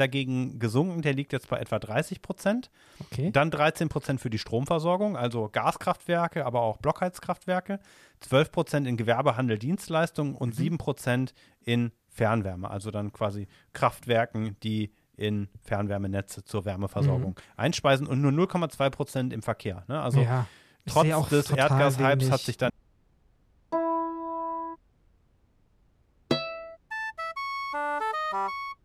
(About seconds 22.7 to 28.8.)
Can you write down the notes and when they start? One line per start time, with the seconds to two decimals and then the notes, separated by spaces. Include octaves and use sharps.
23.72 E4
26.31 E5
26.91 A5
27.18 E5
27.36 C#6
27.73 D4
28.00 A4
28.13 D#5
28.32 G3
28.48 C#6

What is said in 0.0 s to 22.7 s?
dagegen gesunken, der liegt jetzt bei etwa 30 Prozent. Okay. Dann 13 Prozent für die Stromversorgung, also Gaskraftwerke, aber auch Blockheizkraftwerke, 12 Prozent in Gewerbehandel, Dienstleistungen und mhm. 7 Prozent in Fernwärme, also dann quasi Kraftwerken, die in Fernwärmenetze zur Wärmeversorgung mhm. einspeisen und nur 0,2 Prozent im Verkehr. Ne? Also ja, trotz des Erdgashypes hat sich da ja.